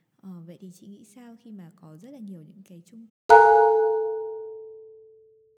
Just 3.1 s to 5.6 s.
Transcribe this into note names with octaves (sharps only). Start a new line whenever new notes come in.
A4 A#4 F5 G#5 A#5 F#6